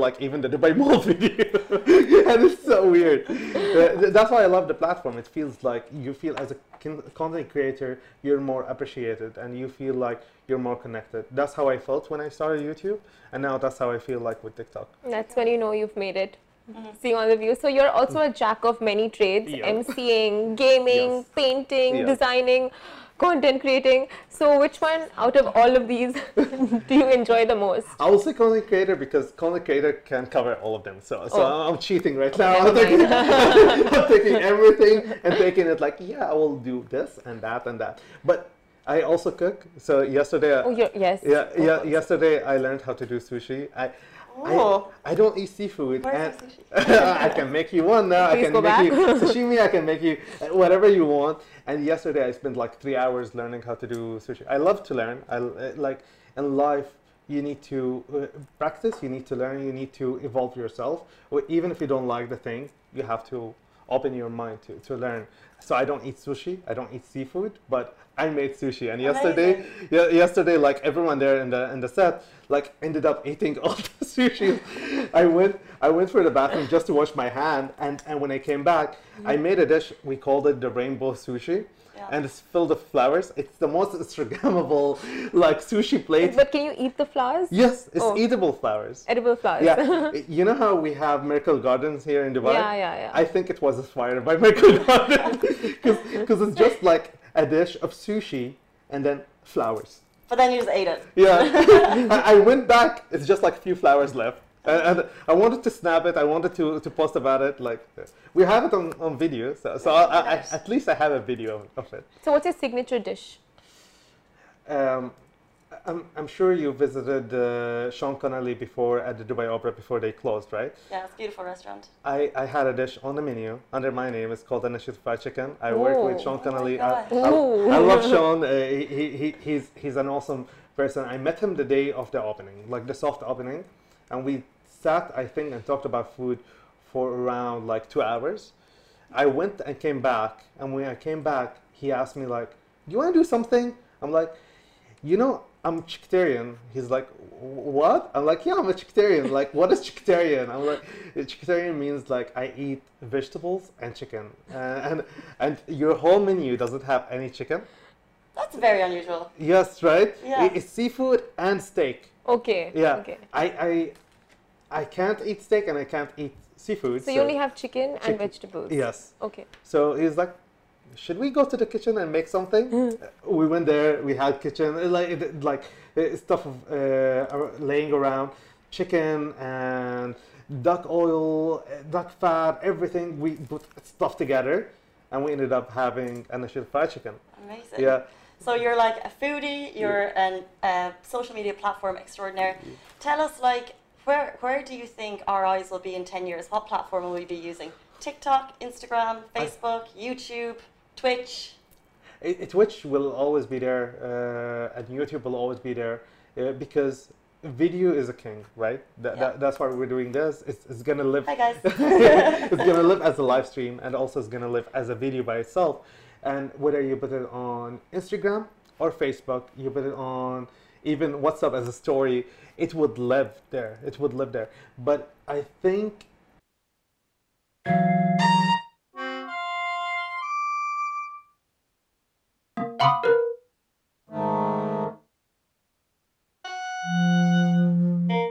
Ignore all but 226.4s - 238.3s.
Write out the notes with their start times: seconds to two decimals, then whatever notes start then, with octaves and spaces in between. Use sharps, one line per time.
227.66 E3 F#3 F5 G#6
228.19 A#5
228.96 C4 F#4
229.28 F5 C6
230.22 D6
232.57 A#3
232.80 F5 F#5 B5 C6 D6 D#6
233.04 A#4 B4
234.09 G#2 D#3 A3
236.45 F#5
236.83 F3
238.09 A#3